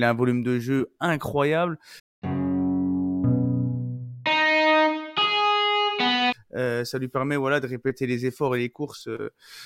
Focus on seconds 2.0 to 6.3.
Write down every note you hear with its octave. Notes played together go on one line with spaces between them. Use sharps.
F#2 C#3
B2
D#4
G#4
B3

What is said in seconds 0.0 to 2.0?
Il a un volume de jeu incroyable.